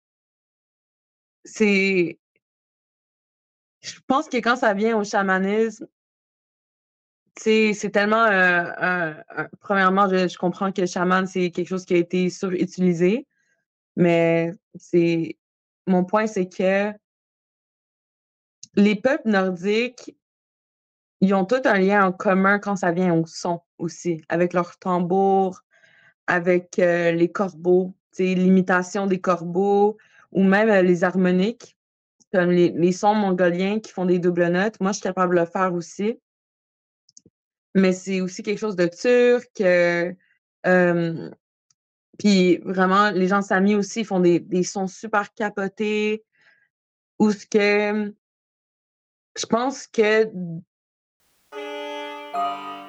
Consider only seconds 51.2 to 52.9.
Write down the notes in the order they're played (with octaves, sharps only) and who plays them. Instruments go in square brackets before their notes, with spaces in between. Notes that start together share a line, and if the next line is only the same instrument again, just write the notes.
[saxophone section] D4 G#4
[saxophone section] D3 G3 [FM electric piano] F5 D#6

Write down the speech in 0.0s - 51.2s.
c'est. Je pense que quand ça vient au chamanisme, c'est tellement. premièrement, je, comprends que le chaman, c'est quelque chose qui a été surutilisé, mais c'est. Mon point, c'est que les peuples nordiques, ils ont tous un lien en commun quand ça vient au son aussi, avec leurs tambours, avec euh, les corbeaux, l'imitation des corbeaux ou même euh, les harmoniques, comme les, sons mongoliens qui font des doubles notes. Moi, je suis capable de le faire aussi. Mais c'est aussi quelque chose de turc. Euh, puis vraiment, les gens Sami aussi font des, des sons super capotés. Ou ce que je pense que